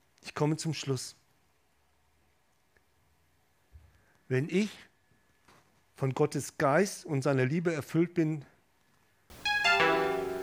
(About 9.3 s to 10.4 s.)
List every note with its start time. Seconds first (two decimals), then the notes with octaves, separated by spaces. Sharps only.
9.45 G#5
9.64 G3 F5 A5
9.80 F#2 E3